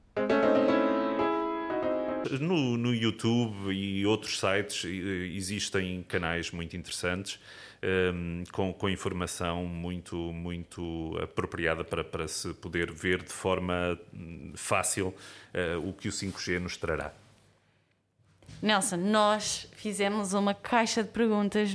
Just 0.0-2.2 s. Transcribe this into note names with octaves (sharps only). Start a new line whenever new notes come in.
G#3 C4
A3 C#4
C4 D#4
C4 D#4
C#4 E4
E4 G#4
D#4 F#4
C4 D#4
C4 D#4